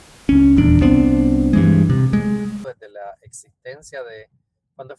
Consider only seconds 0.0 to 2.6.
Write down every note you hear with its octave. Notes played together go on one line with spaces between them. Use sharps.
C#2 C#4
D#1 E2 D4
C2 B3 C4 D4
G2 E3 G#3
C3
G#3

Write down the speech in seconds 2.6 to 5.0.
desde la existencia de fondos